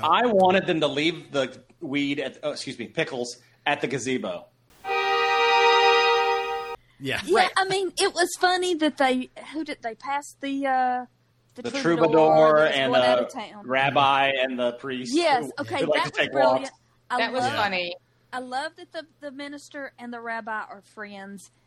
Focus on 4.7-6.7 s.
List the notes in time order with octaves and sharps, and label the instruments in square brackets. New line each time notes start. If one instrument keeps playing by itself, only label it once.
[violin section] G4 A#4 D#6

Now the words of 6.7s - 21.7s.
yeah. Yeah, Right. I mean, it was funny that they who did they pass the uh the, The troubadour, troubadour and going out of the rabbi and the priest. Yes, who- okay, who like that to was take brilliant. walks. I That was love, funny. I love that the the minister and the rabbi are friends,